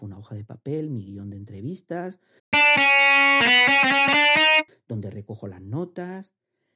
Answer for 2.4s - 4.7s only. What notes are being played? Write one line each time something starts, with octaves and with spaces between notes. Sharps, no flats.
D4
C#4
A#3
B3
C#4
C4
C#4
C#4
D4
D#4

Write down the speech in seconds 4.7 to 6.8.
donde recojo las notas.